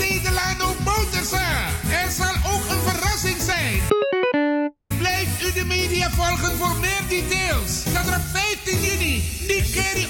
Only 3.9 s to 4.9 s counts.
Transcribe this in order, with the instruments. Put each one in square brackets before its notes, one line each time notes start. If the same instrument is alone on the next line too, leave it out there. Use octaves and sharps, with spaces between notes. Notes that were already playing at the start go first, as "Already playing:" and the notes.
[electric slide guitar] G#4
C#5
F#4
B4
D4